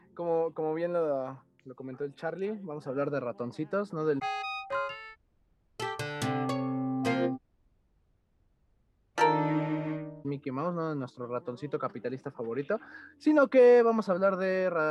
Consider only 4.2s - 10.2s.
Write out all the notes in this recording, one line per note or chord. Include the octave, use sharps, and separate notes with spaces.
G#4 G5
D#6
G#4 C#5 C6 F6
A4 F7
G4 A4
D3
C3
C#5
F3 A#3 F4
D#3 F3 D4 D#4 A4 A#4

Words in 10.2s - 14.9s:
Mickey Mouse, no de nuestro ratoncito capitalista favorito, sino que vamos a hablar de,